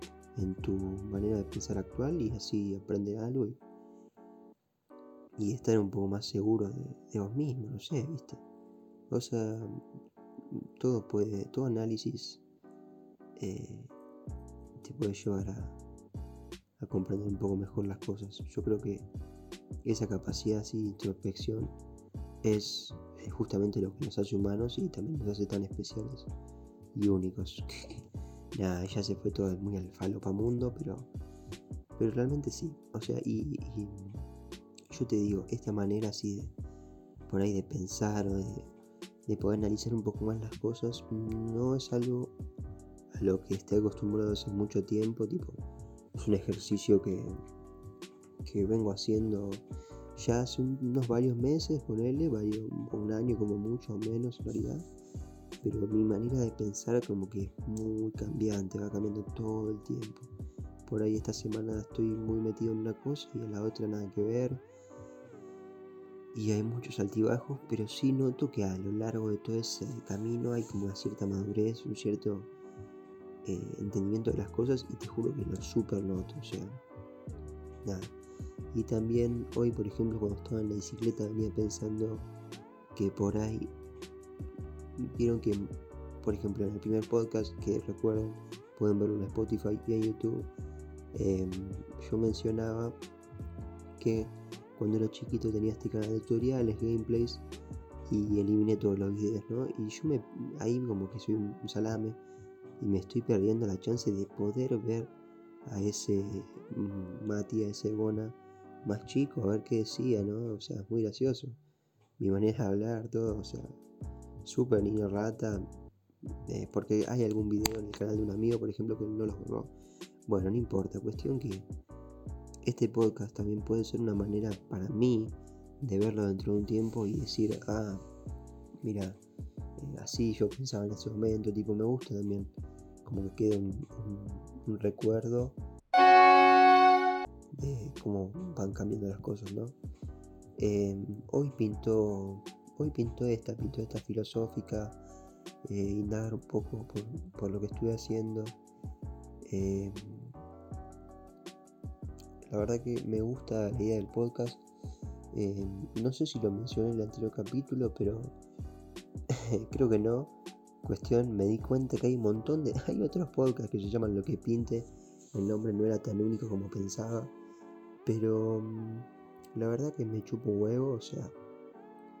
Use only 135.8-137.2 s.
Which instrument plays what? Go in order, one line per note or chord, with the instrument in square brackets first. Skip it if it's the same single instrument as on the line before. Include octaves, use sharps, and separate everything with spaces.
[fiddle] C#4 F#4 [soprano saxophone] F#5